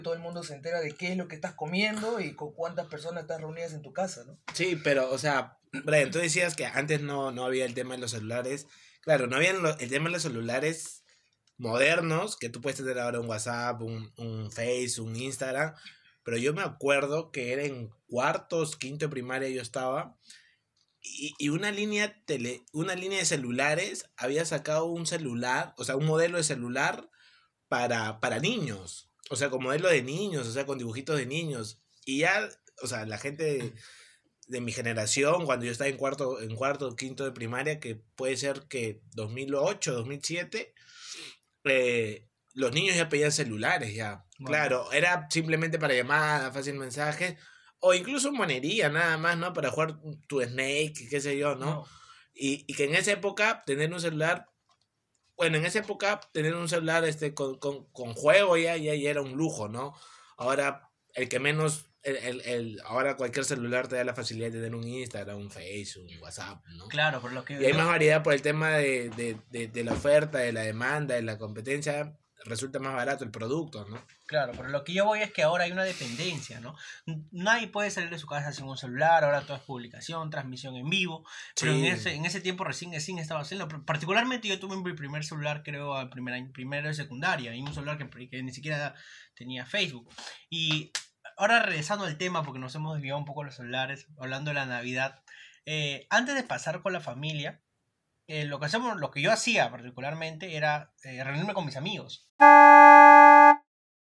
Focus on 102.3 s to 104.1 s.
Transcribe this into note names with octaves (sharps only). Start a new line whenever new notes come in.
D4 G#5